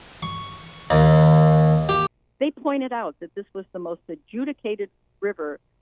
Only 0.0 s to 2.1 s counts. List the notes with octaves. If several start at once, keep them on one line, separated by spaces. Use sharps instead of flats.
C#6
D#2
G4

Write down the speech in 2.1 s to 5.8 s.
they pointed out that this was the most adjudicated river